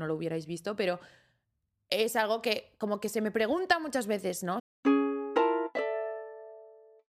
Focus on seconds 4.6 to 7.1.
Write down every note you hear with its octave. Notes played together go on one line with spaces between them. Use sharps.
C#4 G#4
E4 F4 A#4 A5
A4 D5 E5